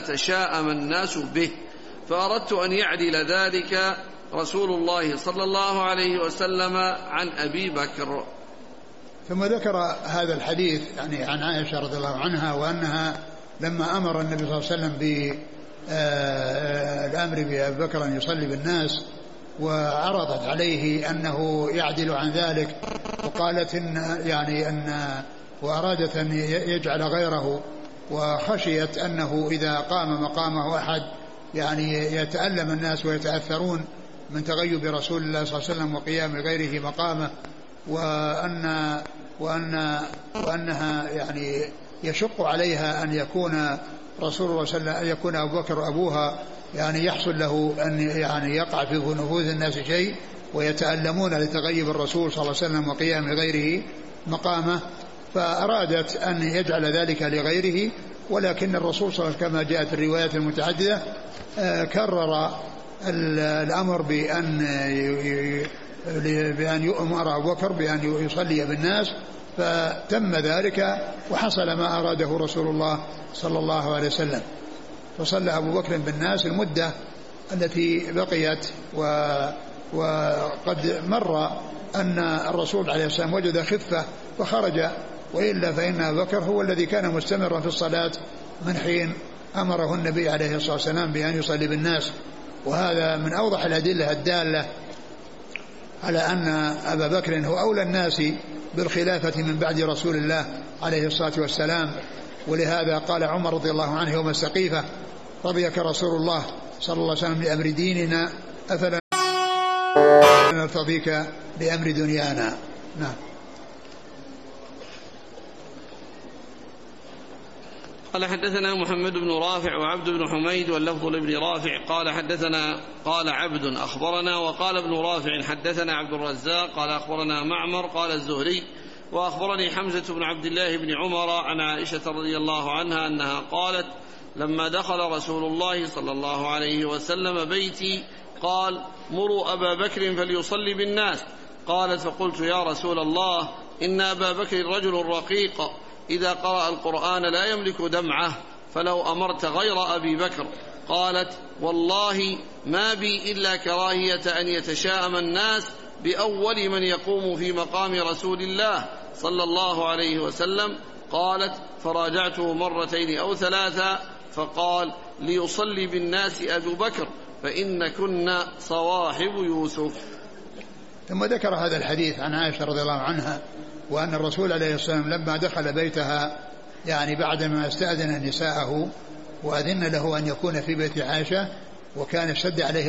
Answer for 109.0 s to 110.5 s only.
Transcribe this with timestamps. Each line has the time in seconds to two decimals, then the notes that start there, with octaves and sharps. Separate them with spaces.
109.12 F#4
109.95 D3 G4
110.21 C#3 F#3 C5 D5 B5 D#6